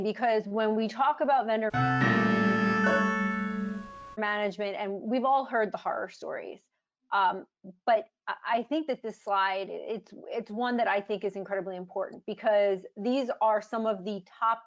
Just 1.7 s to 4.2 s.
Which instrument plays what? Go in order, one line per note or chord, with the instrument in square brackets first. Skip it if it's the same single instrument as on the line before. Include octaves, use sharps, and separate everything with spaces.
[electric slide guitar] C3 [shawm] A4 [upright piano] F#5
[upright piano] A1 A#2 A#6 [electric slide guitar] G3 A3
[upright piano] C#5 F#6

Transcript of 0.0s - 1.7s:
because when we talk about vendor